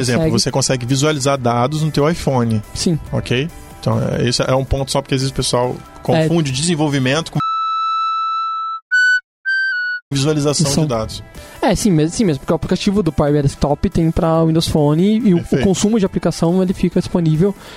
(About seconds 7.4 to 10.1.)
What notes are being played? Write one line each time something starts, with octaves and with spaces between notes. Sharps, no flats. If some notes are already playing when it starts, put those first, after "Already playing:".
Already playing: E6
F#6
G6
F#6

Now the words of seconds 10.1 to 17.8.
visualização são, de dados. É, sim mesmo, sim mesmo, porque o aplicativo do Power BI Desktop tem para Windows Phone e o, o, consumo de aplicação ele fica disponível